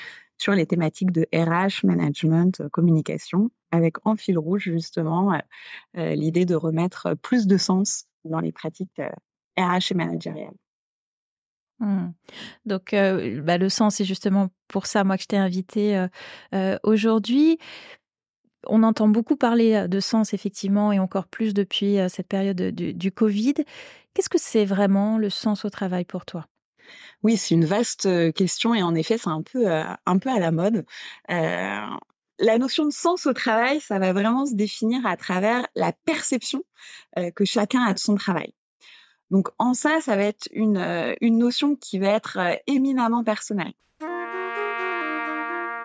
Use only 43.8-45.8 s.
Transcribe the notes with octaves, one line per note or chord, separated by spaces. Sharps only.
D#4
A#3 F4
F#4
G#4
F#4
F4
D#4
D#4
F4